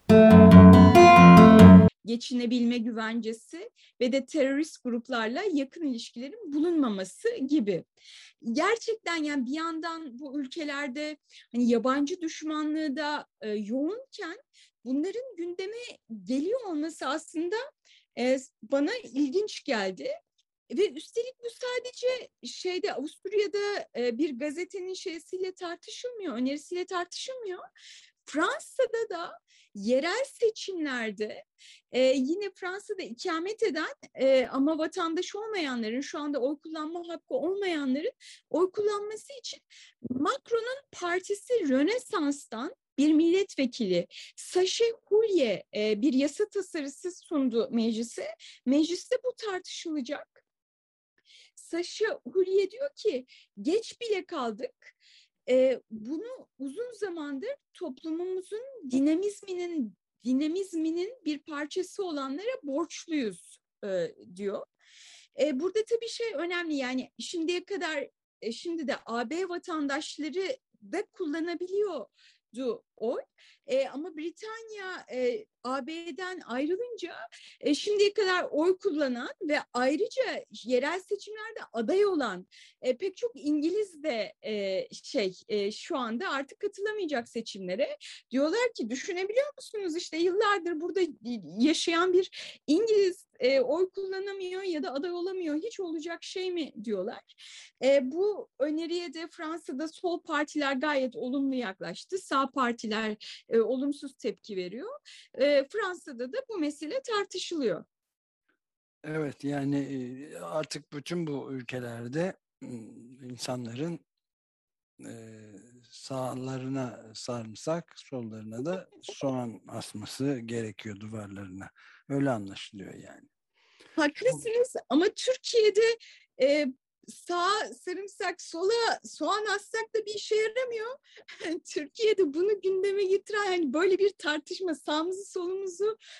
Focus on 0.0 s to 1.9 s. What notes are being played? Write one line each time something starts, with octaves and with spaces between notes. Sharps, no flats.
A3
F#2
F#2
B3
F4
F2
A3
F#2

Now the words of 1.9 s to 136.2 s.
geçinebilme güvencesi ve de terörist gruplarla yakın ilişkilerin bulunmaması gibi. Gerçekten yani bir yandan bu ülkelerde hani yabancı düşmanlığı da e, yoğunken bunların gündeme geliyor olması aslında e, bana ilginç geldi. ve üstelik bu sadece şeyde Avusturya'da e, bir gazetenin şeysiyle tartışılmıyor, önerisiyle tartışılmıyor. Fransa'da da yerel seçimlerde e, yine Fransa'da ikamet eden e, ama vatandaş olmayanların şu anda oy kullanma hakkı olmayanların oy kullanması için Macron'un partisi Rönesans'tan bir milletvekili Saşe Hulye e, bir yasa tasarısı sundu meclise. Mecliste bu tartışılacak. Saşe Hulye diyor ki geç bile kaldık. E, bunu uzun zamandır toplumumuzun dinamizminin dinamizminin bir parçası olanlara borçluyuz e, diyor. E, burada tabii şey önemli yani şimdiye kadar e, şimdi de AB vatandaşları da kullanabiliyordu oy. E, ama Britanya e, AB'den ayrılınca e, şimdiye kadar oy kullanan ve ayrıca yerel seçimlerde aday olan e, pek çok İngiliz de e, şey e, şu anda artık katılamayacak seçimlere. Diyorlar ki düşünebiliyor musunuz işte yıllardır burada yaşayan bir İngiliz e, oy kullanamıyor ya da aday olamıyor hiç olacak şey mi diyorlar. E, bu öneriye de Fransa'da sol partiler gayet olumlu yaklaştı. Sağ partiler e, olumsuz tepki veriyor. E, Fransa'da da bu mesele tartışılıyor. Evet yani e, artık bütün bu ülkelerde insanların e, sağlarına sarımsak, sollarına da soğan asması gerekiyor duvarlarına. Öyle anlaşılıyor yani. Haklısınız ama Türkiye'de e, sağ sarımsak, sola soğan assak da bir işe yaramıyor. Türkiye'de bunu gündeme getiren hani böyle bir tartışma sağımızı solumuzu